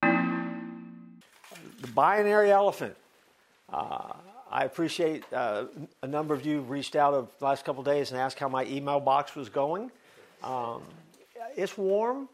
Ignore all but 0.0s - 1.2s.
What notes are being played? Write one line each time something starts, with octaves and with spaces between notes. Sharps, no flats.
F3 A#3 C4 D#4 E4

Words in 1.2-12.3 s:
the binary elephant. Uh, I appreciate uh, a number of you reached out of the last couple days and asked how my email box was going. Um, it's warm.